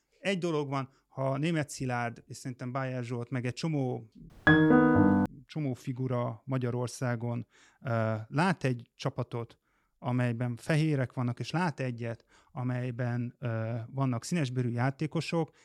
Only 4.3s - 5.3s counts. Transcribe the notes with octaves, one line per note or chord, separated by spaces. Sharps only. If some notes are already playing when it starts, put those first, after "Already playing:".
D#3 G#6
B3
G2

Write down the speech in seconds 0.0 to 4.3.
egy dolog van, ha német Szilárd, és szerintem Bájer Zsolt, meg egy csomó,